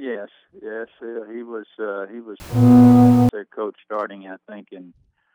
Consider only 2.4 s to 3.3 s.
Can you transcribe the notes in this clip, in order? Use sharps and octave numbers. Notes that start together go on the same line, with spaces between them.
A#2 B3